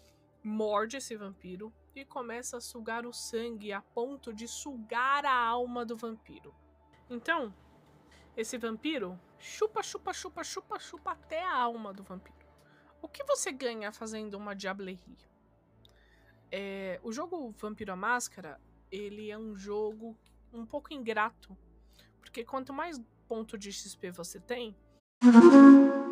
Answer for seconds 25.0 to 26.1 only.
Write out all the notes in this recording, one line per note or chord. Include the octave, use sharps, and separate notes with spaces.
B3
A#3
F4
C#4